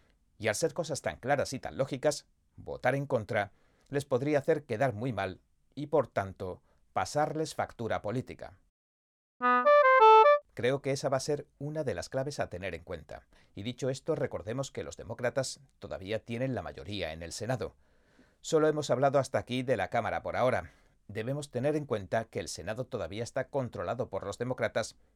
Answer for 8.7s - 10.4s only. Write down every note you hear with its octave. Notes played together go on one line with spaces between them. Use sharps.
B3
D5
C5
A4
D5